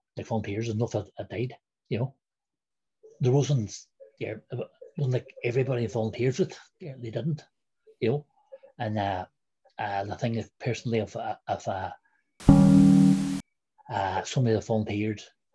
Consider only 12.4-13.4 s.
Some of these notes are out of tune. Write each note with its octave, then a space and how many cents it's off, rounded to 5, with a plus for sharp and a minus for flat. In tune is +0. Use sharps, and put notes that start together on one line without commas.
D#3 +0 G3 -20 C#4 -5